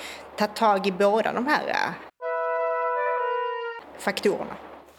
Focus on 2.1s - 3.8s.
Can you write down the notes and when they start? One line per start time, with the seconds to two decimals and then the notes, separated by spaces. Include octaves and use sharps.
2.22 B4 E5
2.59 B4
2.95 D5
3.06 E5
3.19 A#4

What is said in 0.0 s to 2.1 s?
ta tag i båda de här äh,